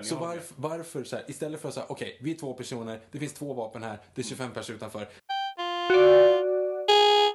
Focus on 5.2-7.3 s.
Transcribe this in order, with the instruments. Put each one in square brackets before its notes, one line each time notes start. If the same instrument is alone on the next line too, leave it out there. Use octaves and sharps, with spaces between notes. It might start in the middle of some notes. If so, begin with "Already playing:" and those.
[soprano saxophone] G5
F4
[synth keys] F#4 D5
[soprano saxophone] G#4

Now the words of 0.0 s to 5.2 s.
Så jag håller varf, varför så här, istället för att säga, okej, vi är två personer, det finns två vapen här, det är 25 personer utanför.